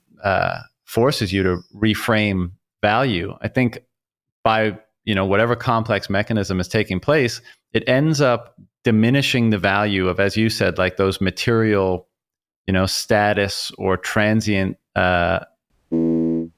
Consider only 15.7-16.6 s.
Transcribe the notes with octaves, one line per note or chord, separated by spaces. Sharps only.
E2